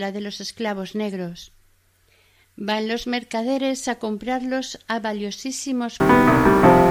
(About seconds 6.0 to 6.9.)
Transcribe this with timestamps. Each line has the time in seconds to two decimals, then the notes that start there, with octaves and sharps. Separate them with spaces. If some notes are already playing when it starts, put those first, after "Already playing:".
Already playing: C2 C3 D#3 G3
6.09 B3
6.27 C2
6.45 G3
6.63 C3 F3